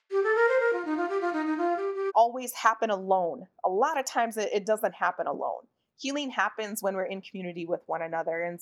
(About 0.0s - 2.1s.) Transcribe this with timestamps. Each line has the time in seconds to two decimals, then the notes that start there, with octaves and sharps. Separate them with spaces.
0.11 G4
0.24 A4
0.35 A#4
0.49 C5
0.60 A#4
0.73 F4
0.85 D#4
0.97 F4
1.09 G4
1.21 F4
1.33 D#4
1.46 D#4
1.58 F4
1.77 G4
1.94 G4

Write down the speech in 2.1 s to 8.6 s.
always happen alone. A lot of times it, it doesn't happen alone. Healing happens when we're in community with one another. And